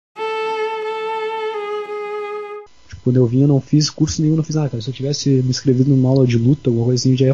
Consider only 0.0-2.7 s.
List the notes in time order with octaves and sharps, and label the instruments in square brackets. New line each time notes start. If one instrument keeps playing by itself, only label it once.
[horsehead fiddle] A4
A4
G#4
G#4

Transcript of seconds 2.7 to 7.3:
Tipo, quando eu vim, eu não fiz curso nenhum, não fiz nada, cara. Se eu tivesse me inscrevido numa aula de luta, alguma coisa assim, eu já ia